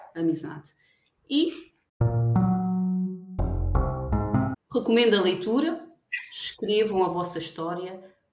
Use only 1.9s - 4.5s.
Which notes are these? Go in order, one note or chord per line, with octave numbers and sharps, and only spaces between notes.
A#2
F#3
F1
C2
G#2
C3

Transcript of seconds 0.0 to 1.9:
amizade. E